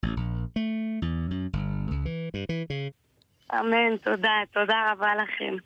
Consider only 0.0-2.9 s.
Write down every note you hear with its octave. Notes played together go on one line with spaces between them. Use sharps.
A1
A#1
A3
E2
F#2
G1
C#2
E3
G2
E3
C#3